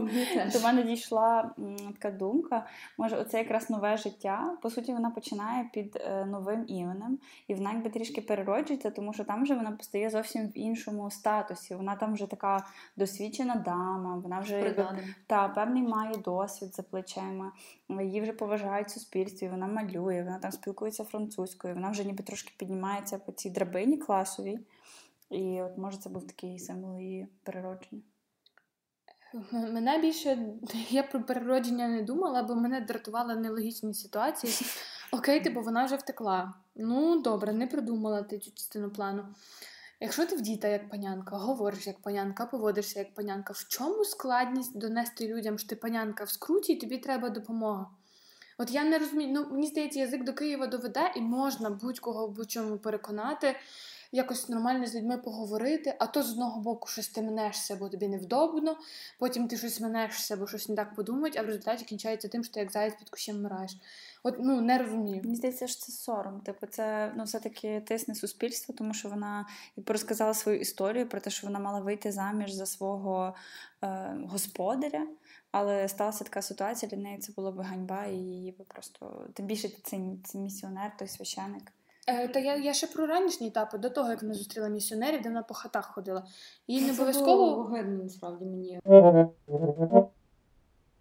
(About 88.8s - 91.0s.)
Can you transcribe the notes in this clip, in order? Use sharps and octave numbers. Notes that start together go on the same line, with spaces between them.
G3
F3
E3
D3
E3
D3
E3
G3 A#3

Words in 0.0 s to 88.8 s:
До мене дійшла така думка. Може, оце якраз нове життя. По суті, вона починає під е, новим іменем, і вона якби трішки перероджується, тому що там вже вона постає зовсім в іншому статусі. Вона там вже така досвідчена дама, вона вже якби, та, певний має досвід за плечима. Її вже поважають в суспільстві, вона малює, вона там спілкується французькою, вона вже ніби трошки піднімається по цій драбині класовій. І от може це був такий символ її переродження. Мене більше я про переродження не думала, бо мене дратували нелогічні ситуації. Окей, типу вона вже втекла. Ну, добре, не придумала ти цю частину плану. Якщо ти в діта як панянка, говориш як панянка, поводишся як панянка, в чому складність донести людям, що ти панянка в скруті, і тобі треба допомога? От я не розумію, ну мені здається, язик до Києва доведе, і можна будь-кого в будь-чому переконати якось нормально з людьми поговорити, а то з одного боку щось ти минешся, бо тобі невдобно, потім ти щось минешся, бо щось не так подумають, а в результаті кінчається тим, що ти як заяць під кущем вмираєш. От ну не розумію. Мені здається, що це сором. Типу, це ну все-таки тисне суспільство, тому що вона якби розказала свою історію про те, що вона мала вийти заміж за свого е, господаря. Але сталася така ситуація, для неї це було б ганьба, і її би просто тим більше це, це місіонер, той священик. Е, Та я я ще про ранішні етапи, до того, як вона зустріла місіонерів, де вона по хатах ходила. Їй не обов'язково огидно, насправді мені.